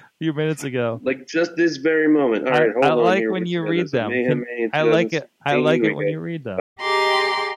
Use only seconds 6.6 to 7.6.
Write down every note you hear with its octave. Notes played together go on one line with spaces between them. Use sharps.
G4 G#4 D#5 A#5 C6 D6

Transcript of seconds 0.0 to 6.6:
few minutes ago. Like just this very moment. All I, right, hold I on like here. when you got read them. Mayhem Mania I like it. I like it when you read them.